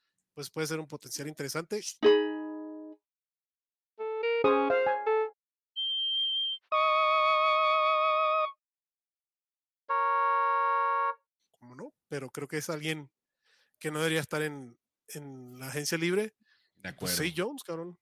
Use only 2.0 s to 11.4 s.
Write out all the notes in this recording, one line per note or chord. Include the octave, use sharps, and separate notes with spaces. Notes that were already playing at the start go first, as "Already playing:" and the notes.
D#4 G#4 B5
A4
A#4
C#4 G#4 C5 D#6
C5 F5
G#5
A4
G7
D#5 C#6 D#6
A#4 C#5